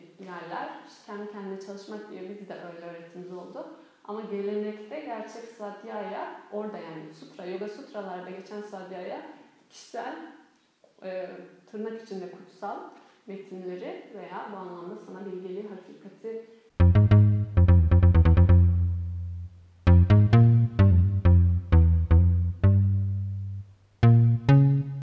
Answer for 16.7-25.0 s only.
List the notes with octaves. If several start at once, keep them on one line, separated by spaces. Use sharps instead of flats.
F2
G#2
G#2
F2
F2
E2
F2
F2
E2
E2
F2
F2
F2
G#2
A#2
G2
F2
G2
F2
E2
E2
F2
G2
A#2
C#3